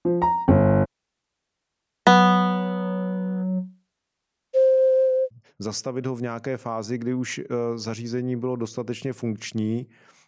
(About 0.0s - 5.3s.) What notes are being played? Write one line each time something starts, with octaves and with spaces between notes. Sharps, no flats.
F3
A#5
G1
F#3 B3
C5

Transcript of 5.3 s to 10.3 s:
zastavit ho v nějaké fázi, kdy už zařízení bylo dostatečně funkční